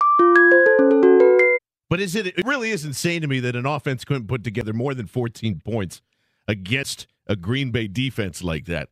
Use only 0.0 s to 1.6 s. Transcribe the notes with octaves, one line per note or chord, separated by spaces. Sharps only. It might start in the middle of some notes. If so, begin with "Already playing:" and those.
D6
F4
G#6
C5
A4
C#4
A4
F#4
B4
C7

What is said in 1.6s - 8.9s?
but is it? It really is insane to me that an offense couldn't put together more than 14 points against a Green Bay defense like that.